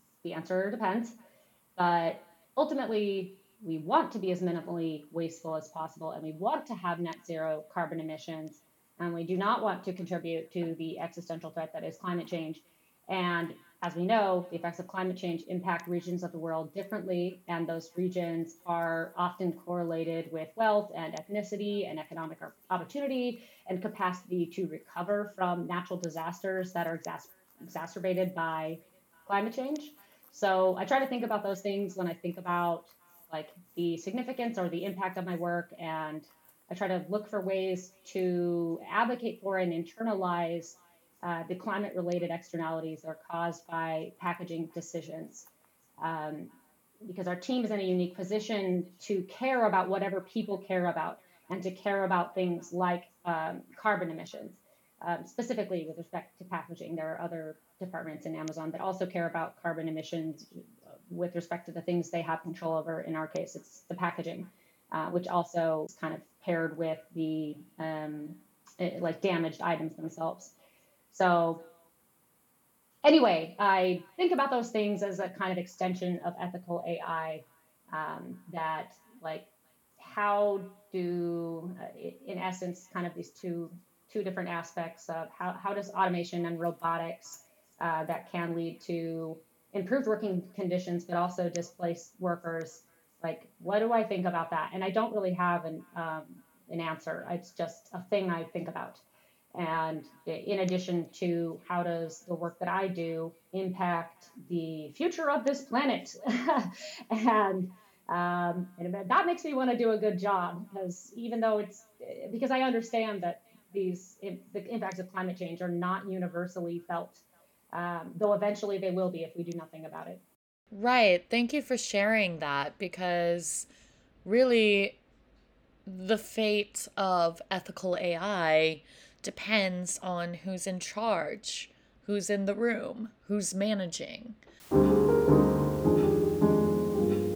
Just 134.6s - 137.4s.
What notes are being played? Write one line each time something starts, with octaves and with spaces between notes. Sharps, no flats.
D2 D3 G3 C4 D#4 G4
G#4
A#4
D2 D3 G3 C4 D#4 A#4
F2 D#3 G#3 D4 G#4
G4
G4
F2 D#3 G#3 D4
G4
G2 F3 A#3 G#4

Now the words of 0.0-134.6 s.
the answer depends. But ultimately, we want to be as minimally wasteful as possible and we want to have net zero carbon emissions. And we do not want to contribute to the existential threat that is climate change. And as we know, the effects of climate change impact regions of the world differently, and those regions are often correlated with wealth and ethnicity and economic opportunity and capacity to recover from natural disasters that are exacerbated by climate change. So I try to think about those things when I think about like the significance or the impact of my work and I try to look for ways to advocate for and internalize uh, the climate related externalities that are caused by packaging decisions. Um, because our team is in a unique position to care about whatever people care about and to care about things like um, carbon emissions, um, specifically with respect to packaging. There are other departments in Amazon that also care about carbon emissions with respect to the things they have control over. In our case, it's the packaging, uh, which also is kind of paired with the um, eh, like damaged items themselves. So anyway, I think about those things as a kind of extension of ethical AI. Um, that like how do uh, in essence kind of these two two different aspects of how, how does automation and robotics uh, that can lead to improved working conditions, but also displaced workers. Like, what do I think about that? And I don't really have an um, an answer. It's just a thing I think about. And in addition to how does the work that I do impact the future of this planet? and, um, and that makes me want to do a good job because even though it's because I understand that these the impacts of climate change are not universally felt um, though eventually they will be if we do nothing about it. Right. Thank you for sharing that because really the fate of ethical AI depends on who's in charge, who's in the room, who's managing.